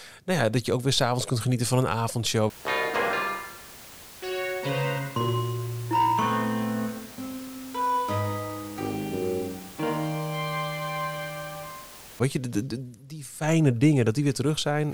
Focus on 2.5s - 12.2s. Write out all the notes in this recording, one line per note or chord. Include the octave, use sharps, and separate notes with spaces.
C2 B2 D#4 F4
G#1 C#2 G2 C3 A#3 G#4
G3 F4
F#4 C#5
C#3 B4 C5 A#5
A#2 F#4 C6
E4 A#5 B5
A3 B3 C4 C#6
C4
B4
G#2 D#4 B4 D#5
G#1 G4
F#2
D#3 A#3 D5 G5 C6